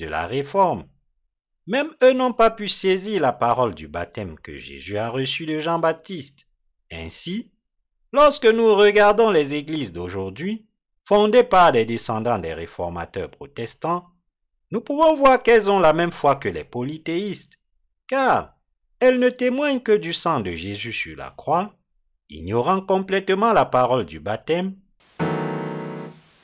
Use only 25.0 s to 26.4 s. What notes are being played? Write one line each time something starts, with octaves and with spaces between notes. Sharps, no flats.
D#3 E3 F#3 A3 B3